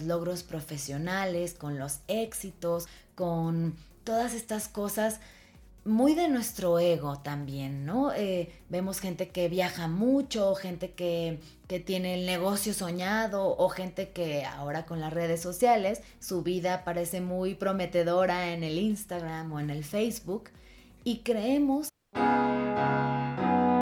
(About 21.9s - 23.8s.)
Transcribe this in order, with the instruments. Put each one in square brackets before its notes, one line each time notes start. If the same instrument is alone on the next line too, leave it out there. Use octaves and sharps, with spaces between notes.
[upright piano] C#2 C#3 B3 G#4 [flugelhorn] G#3
[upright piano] C#2 C#3 B3 G#4
[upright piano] F#2 F#3 D#4 G#4 [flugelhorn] B3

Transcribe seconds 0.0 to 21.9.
logros profesionales, con los éxitos, con todas estas cosas muy de nuestro ego también, ¿no? Eh, vemos gente que viaja mucho, gente que, que, tiene el negocio soñado o gente que ahora con las redes sociales su vida parece muy prometedora en el Instagram o en el Facebook y creemos